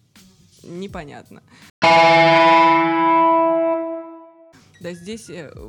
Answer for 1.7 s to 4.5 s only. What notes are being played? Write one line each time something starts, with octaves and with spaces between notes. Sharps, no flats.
E4 G#5